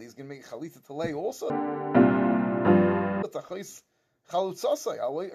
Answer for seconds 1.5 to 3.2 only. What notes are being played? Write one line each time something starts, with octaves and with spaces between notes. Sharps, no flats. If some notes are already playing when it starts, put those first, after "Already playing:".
Already playing: D3 A#3 G4
C2 A#2 G3 D4 F4
G2 F3 D4 F4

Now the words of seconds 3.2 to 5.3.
It's a chalitz chalutzasai.